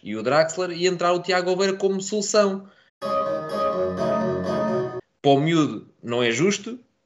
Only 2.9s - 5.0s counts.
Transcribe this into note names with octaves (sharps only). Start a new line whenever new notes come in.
G#3 C#4 G#4
D#3
G#3 C#4 G#4
F#2
C#3 E3 A3 D#4
F#2
C#3 E3 A3 D#4
B2